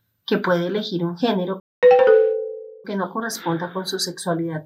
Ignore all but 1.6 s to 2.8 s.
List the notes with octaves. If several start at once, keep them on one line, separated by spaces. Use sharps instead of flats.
B4
G5
C5
A4